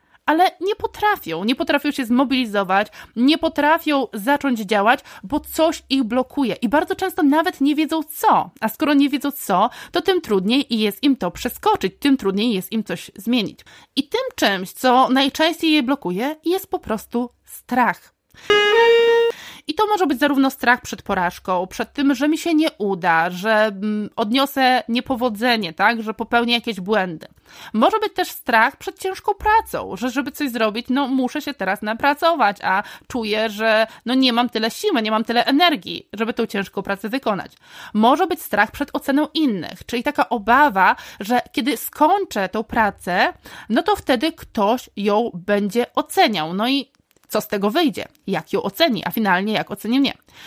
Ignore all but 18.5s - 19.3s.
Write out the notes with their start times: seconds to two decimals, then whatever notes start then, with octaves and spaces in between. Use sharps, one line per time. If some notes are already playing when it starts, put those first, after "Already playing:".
Already playing: G#4
18.75 A#4